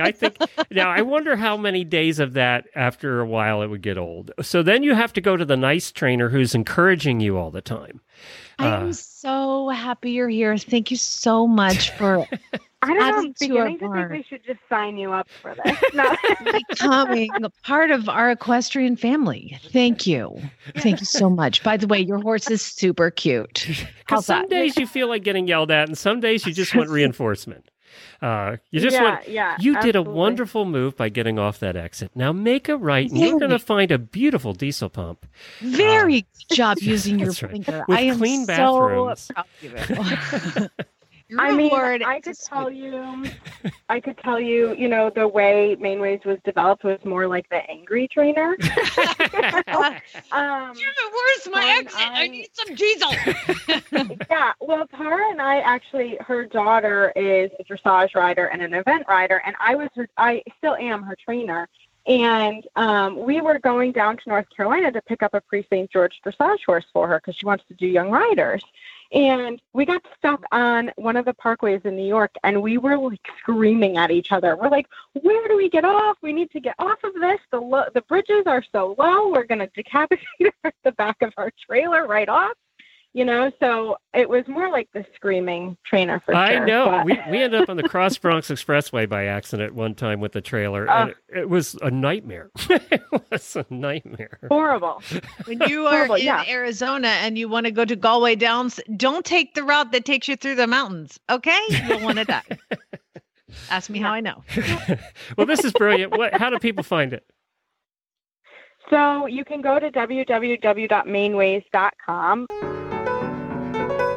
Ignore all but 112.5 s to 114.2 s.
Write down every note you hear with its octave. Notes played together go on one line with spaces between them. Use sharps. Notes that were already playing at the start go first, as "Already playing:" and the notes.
Already playing: G#4
F#2 D3 F#3
A2 F#3 A4
B4
E2 D3 F#3 A4
E2 C#3 F#3
A4
F#2 C#3 F#3 B4
C#5
B4